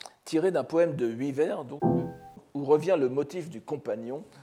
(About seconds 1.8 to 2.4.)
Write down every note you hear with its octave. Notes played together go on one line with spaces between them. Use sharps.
E2 C3 F3 G5